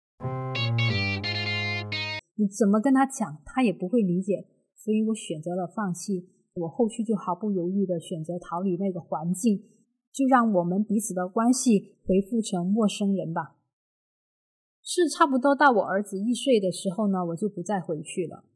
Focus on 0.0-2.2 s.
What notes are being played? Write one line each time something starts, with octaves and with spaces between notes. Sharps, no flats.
C3
A#2 C#5
C#5
G2 G4
G#2 F4
F4
F4
D#4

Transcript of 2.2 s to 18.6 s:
你怎么跟他讲，他也不会理解，所以我选择了放弃。我后续就毫不犹豫的选择逃离那个环境，就让我们彼此的关系回复成陌生人吧。是差不多到我儿子一岁的时候呢，我就不再回去了。